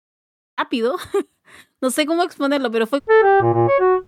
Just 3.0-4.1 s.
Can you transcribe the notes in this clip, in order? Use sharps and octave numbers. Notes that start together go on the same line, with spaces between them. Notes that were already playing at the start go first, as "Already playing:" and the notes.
A4
G4
A#2
A#2
C#5
F#4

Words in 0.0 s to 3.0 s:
rápido no sé cómo exponerlo, pero fue